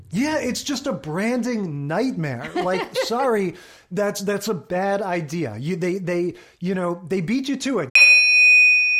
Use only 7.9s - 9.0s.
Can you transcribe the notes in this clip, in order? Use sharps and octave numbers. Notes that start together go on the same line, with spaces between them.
D#7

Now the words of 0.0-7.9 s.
Yeah, it's just a branding nightmare. Like, sorry, that's that's a bad idea. You they they you know they beat you to it.